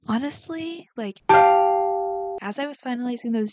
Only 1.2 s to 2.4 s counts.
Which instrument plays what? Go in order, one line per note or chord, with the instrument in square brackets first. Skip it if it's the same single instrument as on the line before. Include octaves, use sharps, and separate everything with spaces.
[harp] G4 F5 [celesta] A5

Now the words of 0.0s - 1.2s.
honestly, like